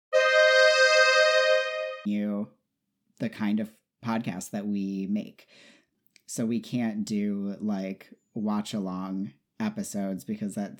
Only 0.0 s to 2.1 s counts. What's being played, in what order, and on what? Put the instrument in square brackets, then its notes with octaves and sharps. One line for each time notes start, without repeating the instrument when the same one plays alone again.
[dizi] C5 [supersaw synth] D#5